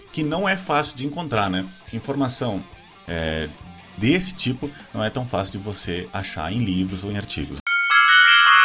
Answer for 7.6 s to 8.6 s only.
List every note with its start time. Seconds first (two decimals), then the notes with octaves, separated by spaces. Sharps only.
7.67 F6 C#7
7.90 D6 E6 F6 G#6 C7 C#7
8.08 F#6 A#6 C#7 F#7 G7
8.25 A#6 C7 D7 E7 G7
8.46 C#6 D#6 A#6 C7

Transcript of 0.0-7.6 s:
que não é fácil de encontrar, né? Informação é, desse tipo não é tão fácil de você achar em livros ou em artigos,